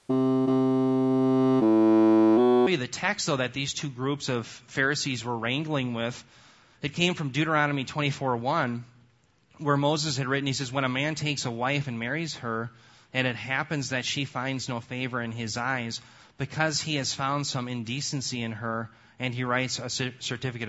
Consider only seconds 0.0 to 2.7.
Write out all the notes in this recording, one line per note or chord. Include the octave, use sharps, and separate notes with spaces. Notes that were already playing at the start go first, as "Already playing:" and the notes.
C3
C3
A2
B2